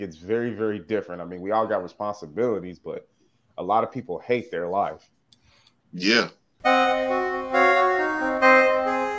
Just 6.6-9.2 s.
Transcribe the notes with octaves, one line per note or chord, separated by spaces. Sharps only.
C4 D#5 F#5
C4
F#4
C4
F#4 C#5 F5
F#4
D#4
C4
C4 C5 D#5
C4
G#4